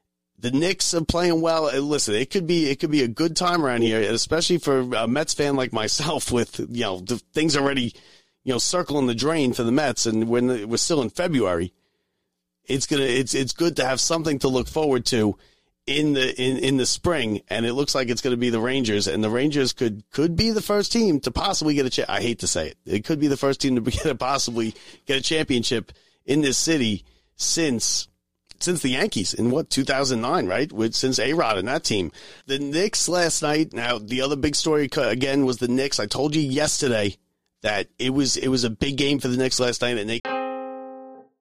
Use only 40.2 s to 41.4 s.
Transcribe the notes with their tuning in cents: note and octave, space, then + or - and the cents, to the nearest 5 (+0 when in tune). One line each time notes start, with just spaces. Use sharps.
C4 +5 G#4 +0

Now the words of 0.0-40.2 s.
the Knicks are playing well. And listen, it could be it could be a good time around here, especially for a Mets fan like myself. With you know the things already, you know, circling the drain for the Mets, and when we're still in February, it's gonna it's it's good to have something to look forward to in the in, in the spring, and it looks like it's to be the Rangers, and the Rangers could could be the first team to possibly get a. I hate to say it, it could be the first team to get a, possibly get a championship in this city since since the Yankees in what 2009, right? With since A Rod and that team, the Knicks last night. Now the other big story again was the Knicks. I told you yesterday that it was it was a big game for the Knicks last night, and they